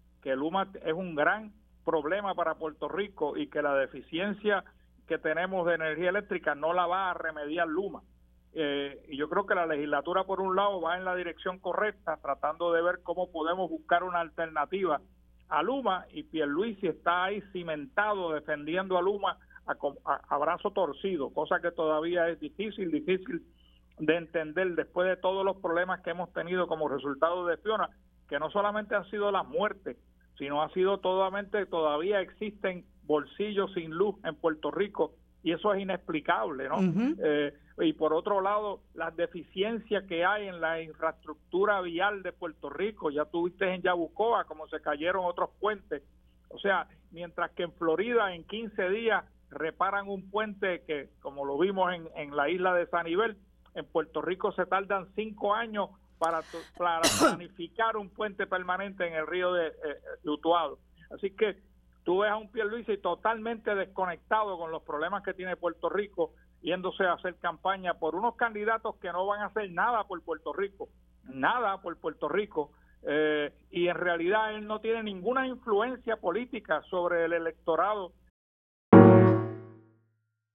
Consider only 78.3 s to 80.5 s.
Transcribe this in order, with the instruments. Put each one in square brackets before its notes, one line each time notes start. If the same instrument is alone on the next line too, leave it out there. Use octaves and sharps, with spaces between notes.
[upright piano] A2 F#3 A#3